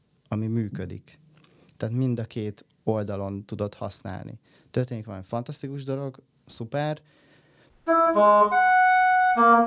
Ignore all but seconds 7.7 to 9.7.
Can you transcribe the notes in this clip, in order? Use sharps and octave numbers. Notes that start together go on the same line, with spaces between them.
E4
G#3
F#5
A#3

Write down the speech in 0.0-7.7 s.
ami működik. Tehát mind a két oldalon tudod használni. Történik valami fantasztikus dolog, szuper,